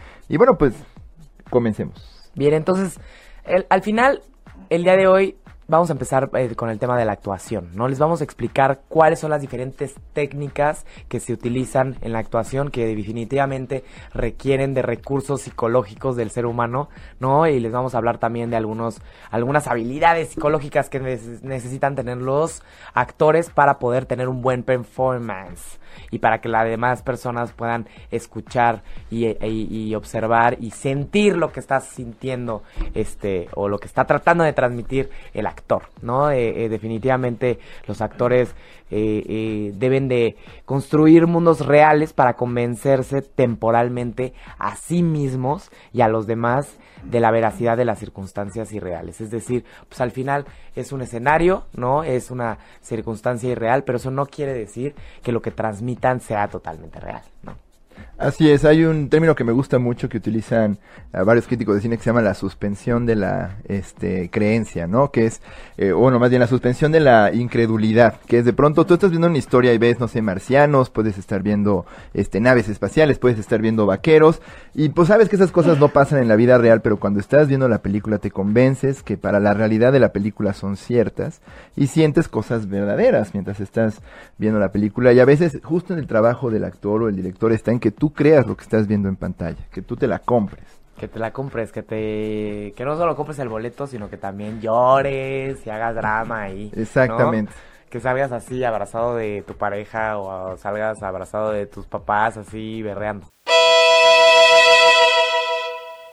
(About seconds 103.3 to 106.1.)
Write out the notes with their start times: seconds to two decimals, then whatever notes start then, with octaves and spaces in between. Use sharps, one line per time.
103.48 B4 E5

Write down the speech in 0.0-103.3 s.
Y bueno, pues comencemos. Bien, entonces, el, al final, el día de hoy vamos a empezar eh, con el tema de la actuación, ¿no? Les vamos a explicar cuáles son las diferentes técnicas que se utilizan en la actuación que definitivamente requieren de recursos psicológicos del ser humano, ¿no? Y les vamos a hablar también de algunos algunas habilidades psicológicas que necesitan tener los actores para poder tener un buen performance y para que las demás personas puedan escuchar y, y, observar y sentir lo que está sintiendo este o lo que está tratando de transmitir el actor, ¿no? Eh, eh, definitivamente los actores eh, deben de construir mundos reales para convencerse temporalmente a sí mismos y a los demás de la veracidad de las circunstancias irreales. Es decir, pues al final es un escenario, ¿no? Es una circunstancia irreal, pero eso no quiere decir que lo que transmitan sea totalmente real, ¿no? Así es, hay un término que me gusta mucho que utilizan eh, varios críticos de cine que se llama la suspensión de la este, creencia, ¿no? Que es, eh, bueno, más bien la suspensión de la incredulidad, que es de pronto tú estás viendo una historia y ves, no sé, marcianos, puedes estar viendo este, naves espaciales, puedes estar viendo vaqueros, y pues sabes que esas cosas no pasan en la vida real, pero cuando estás viendo la película te convences que para la realidad de la película son ciertas y sientes cosas verdaderas mientras estás viendo la película, y a veces justo en el trabajo del actor o el director está en que tú creas lo que estás viendo en pantalla, que tú te la compres. Que te la compres, que te que no solo compres el boleto, sino que también llores y hagas drama ahí. Exactamente. Que salgas así abrazado de tu pareja o salgas abrazado de tus papás así berreando.